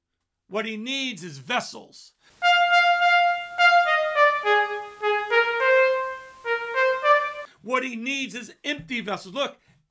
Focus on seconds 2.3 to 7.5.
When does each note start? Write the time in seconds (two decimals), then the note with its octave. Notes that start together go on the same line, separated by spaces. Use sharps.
2.43 F5
2.72 F5
3.01 F5
3.59 F5
3.87 D#5
4.16 D5
4.45 G#4
5.03 G#4
5.31 A#4
5.60 C5
6.45 A#4
6.75 C5
7.04 D5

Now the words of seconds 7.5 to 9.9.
What he needs is empty vessels. Look,